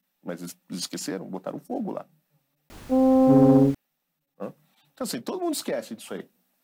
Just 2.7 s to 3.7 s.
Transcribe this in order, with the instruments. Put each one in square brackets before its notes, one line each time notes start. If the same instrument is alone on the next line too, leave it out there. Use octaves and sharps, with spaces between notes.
[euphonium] C4
[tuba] C#3